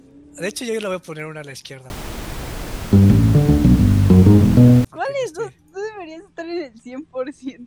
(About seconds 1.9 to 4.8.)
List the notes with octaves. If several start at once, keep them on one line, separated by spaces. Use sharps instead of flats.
G2
A1
D3
D2
B1
G1
F#2
G#2
E1
B2